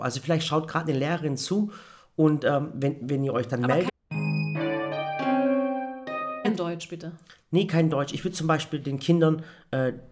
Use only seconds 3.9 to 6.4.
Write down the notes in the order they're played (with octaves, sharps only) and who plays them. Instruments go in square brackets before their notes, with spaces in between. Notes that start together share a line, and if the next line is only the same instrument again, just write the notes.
[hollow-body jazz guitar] D#3 G#3 [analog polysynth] D#7
[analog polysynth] D3 D5 [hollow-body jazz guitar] E4 C#5
[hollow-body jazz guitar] D#5 [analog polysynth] G5
[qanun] C4 C#4
D#5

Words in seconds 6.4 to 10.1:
kein Deutsch, bitte. Nee, kein Deutsch. Ich würde zum Beispiel den Kindern äh,